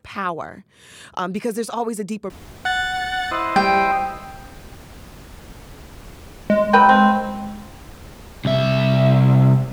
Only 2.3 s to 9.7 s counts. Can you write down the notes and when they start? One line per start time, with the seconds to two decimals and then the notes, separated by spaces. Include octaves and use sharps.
2.65 F#5 F#6 A6
3.31 E4 C5 D#5
3.56 G3 G5
6.50 G#3
6.73 F#3 B4 G5
6.89 C4
8.45 C2 E5